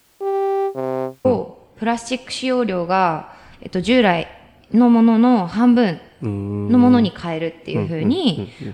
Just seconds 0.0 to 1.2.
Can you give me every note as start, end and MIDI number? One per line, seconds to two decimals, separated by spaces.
0.21 0.68 67
0.75 1.06 48